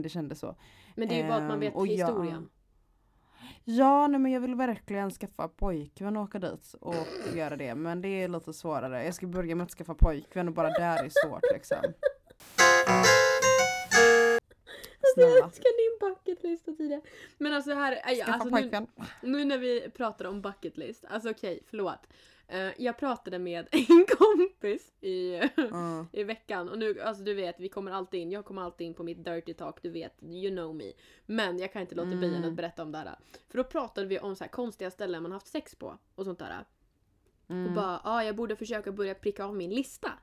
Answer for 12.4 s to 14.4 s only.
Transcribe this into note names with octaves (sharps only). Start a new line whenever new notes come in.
F4 G#4 C5 E5 F#5
B1 B2
A4 B4 C5 F5 G#5
C5 A#5
F#5
A#3 G#4 F#5 A5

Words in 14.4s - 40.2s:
Jag Snälla. älskar din bucket list tidigare. Men alltså här, Skaffa alltså nu, nu när vi pratar om bucket list, alltså okej, förlåt. Eh, jag pratade med en kompis i, Mm. i veckan och nu, alltså du vet, vi kommer alltid in, jag kommer alltid in på mitt dirty talk, du vet, you know me. Men jag kan inte låta bli Mm. att berätta om det här. För då pratade vi om så här konstiga ställen man haft sex på och sånt där. Och Mm. bara, ja jag borde försöka börja pricka av min lista.